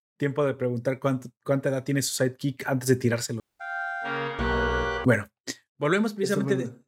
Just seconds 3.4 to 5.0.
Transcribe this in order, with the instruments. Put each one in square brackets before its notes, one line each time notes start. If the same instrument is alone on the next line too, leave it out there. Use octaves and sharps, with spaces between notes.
[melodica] F5 G5
[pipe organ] C#3 A#3 A#4
[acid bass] B1 [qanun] A#3 [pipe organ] G4 F#6 [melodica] B4 C#5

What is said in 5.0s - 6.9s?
Bueno, volvemos precisamente.